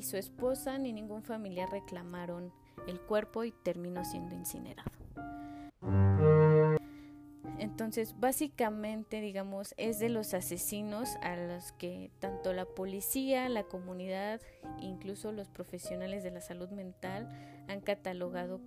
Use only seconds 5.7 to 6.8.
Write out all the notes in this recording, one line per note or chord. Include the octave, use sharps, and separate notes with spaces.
G2
D#3